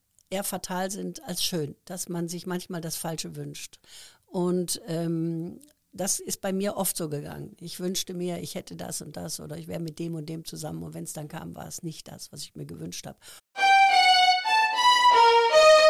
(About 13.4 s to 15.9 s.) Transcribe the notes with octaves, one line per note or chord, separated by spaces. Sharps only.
G5
F#5
A5
B5
A#4
D#5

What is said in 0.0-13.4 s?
eher fatal sind als schön, dass man sich manchmal das Falsche wünscht. Und ähm, das ist bei mir oft so gegangen. Ich wünschte mir, ich hätte das und das oder ich wäre mit dem und dem zusammen und wenn es dann kam, war es nicht das, was ich mir gewünscht habe.